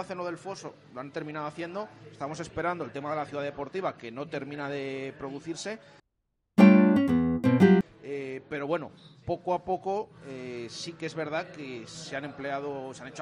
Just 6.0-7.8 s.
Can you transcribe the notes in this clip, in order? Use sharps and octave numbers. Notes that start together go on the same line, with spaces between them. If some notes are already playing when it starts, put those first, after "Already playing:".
G3 A3 D4 F4 C#5 G5
C#4
E2 B3
B2 C4
F#3 G3 F4 G4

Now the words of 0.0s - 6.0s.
hacen lo del foso. Lo han terminado haciendo. Estamos esperando el tema de la ciudad deportiva, que no termina de producirse.